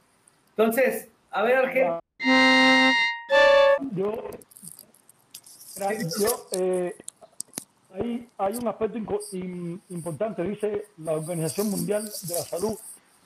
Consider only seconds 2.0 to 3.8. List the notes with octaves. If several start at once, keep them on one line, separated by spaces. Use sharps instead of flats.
C4 A#5 C7
C#5 D5 A5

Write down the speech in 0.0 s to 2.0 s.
Entonces, a ver, Argel.